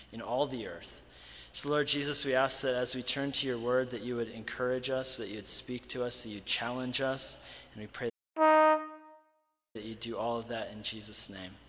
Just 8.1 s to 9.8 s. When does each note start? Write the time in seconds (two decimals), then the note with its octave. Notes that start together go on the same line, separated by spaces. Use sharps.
8.39 D#4